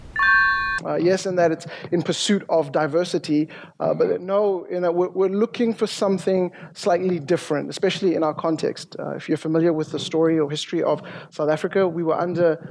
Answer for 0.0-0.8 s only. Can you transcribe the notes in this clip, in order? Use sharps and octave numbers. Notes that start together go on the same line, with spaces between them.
C#6 G6 A6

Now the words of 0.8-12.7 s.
Uh, yes, in that it's in pursuit of diversity, uh, but no, in that we're, we're, looking for something slightly different, especially in our context. Uh, if you're familiar with the story or history of South Africa, we were under